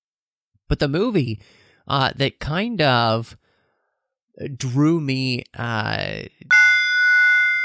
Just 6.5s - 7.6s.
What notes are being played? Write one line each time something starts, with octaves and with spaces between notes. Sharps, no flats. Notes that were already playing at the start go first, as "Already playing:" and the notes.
F#6 C7